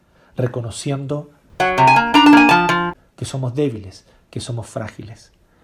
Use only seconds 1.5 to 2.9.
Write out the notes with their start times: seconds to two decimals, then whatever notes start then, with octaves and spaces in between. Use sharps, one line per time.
1.60 F#3 F#5
1.78 C3
1.87 G#5
1.96 A#3
2.14 D4 A#5
2.26 A5
2.33 A#3 G#5
2.49 F3 A5
2.69 F3